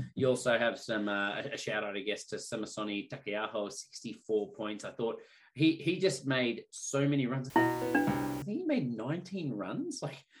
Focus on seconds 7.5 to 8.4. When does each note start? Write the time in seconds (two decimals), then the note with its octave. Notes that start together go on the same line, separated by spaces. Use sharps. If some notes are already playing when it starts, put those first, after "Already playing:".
7.56 B2 E4
7.81 B3
7.95 D4
8.07 C2